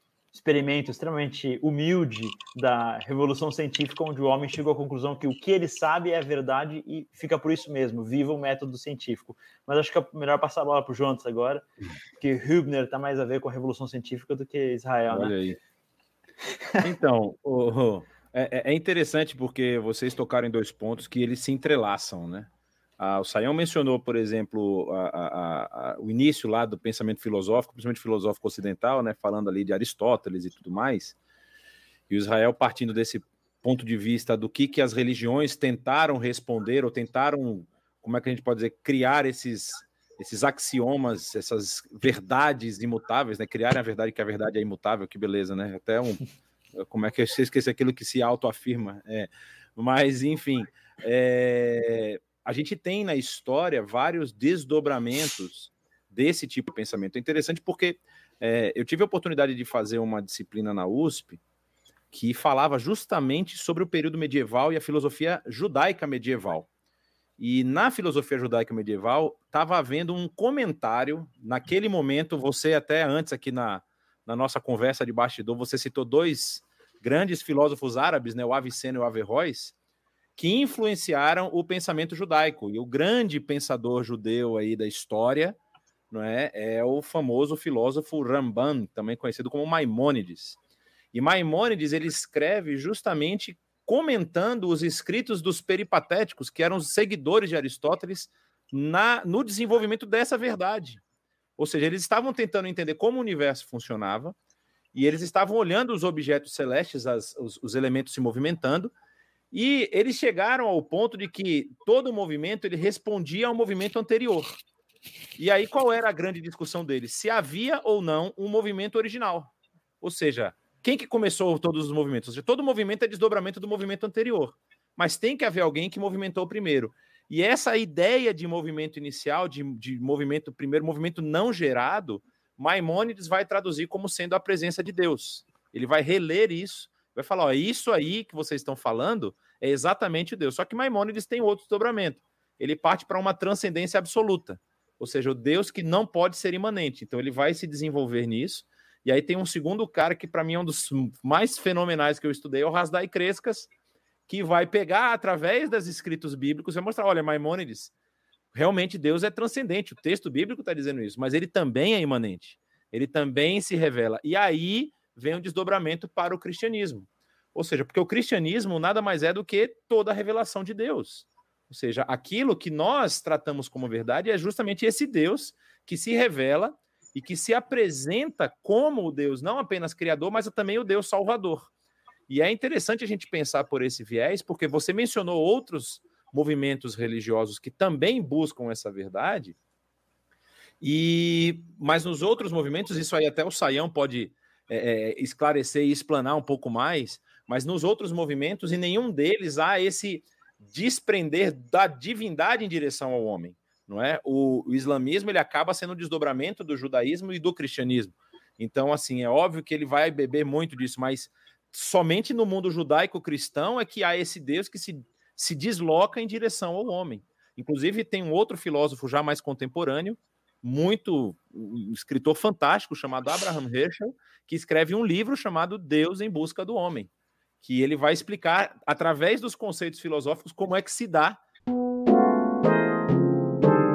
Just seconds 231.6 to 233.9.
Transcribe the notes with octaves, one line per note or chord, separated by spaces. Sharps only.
B3
G#3 A3 B3 C#4 F4 F#4
E3 A3 G#4 A#4 C5 D#5
C#3 F3 C4
D3 D#3 G3 G#4 A4 C5